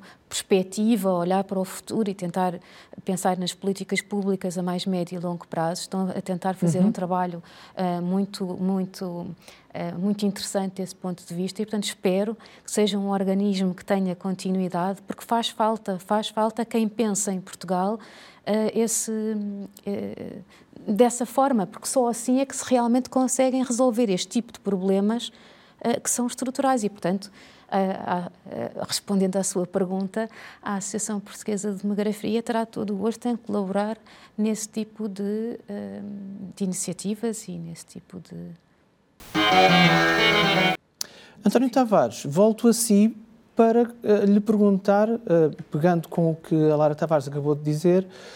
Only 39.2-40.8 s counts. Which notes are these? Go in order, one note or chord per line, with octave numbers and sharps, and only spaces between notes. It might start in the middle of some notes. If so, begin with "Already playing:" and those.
G#2 G#3
F#2 F#3
F2 F3
E2 E3
A3
G#3
G3
F#3